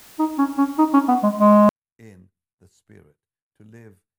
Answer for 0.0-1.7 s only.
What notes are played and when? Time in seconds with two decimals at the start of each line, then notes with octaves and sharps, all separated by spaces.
0.19 D#4
0.38 C#4
0.58 C#4
0.78 D#4
0.93 C#4
1.08 B3
1.23 G#3
1.38 G#3